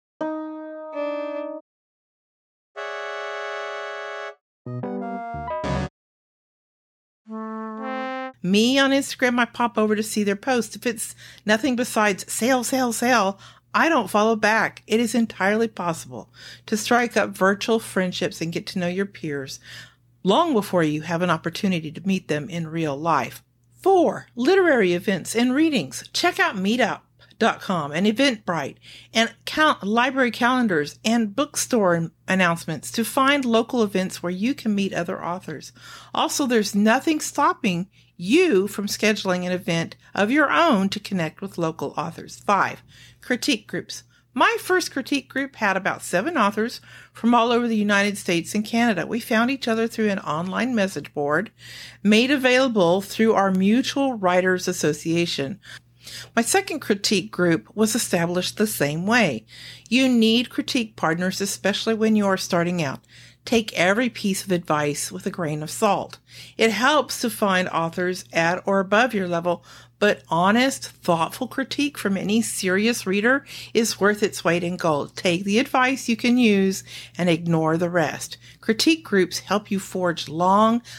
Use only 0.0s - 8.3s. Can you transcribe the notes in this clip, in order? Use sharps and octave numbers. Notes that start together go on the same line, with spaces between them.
D#4
D4
G#4 C#5 D5 E5 F#5
B2 D#5
G3 B3 F#5
A#3 F5
D2
D#5 B5
D2 C#3 F#3 B3 C#5 D5
A3
C4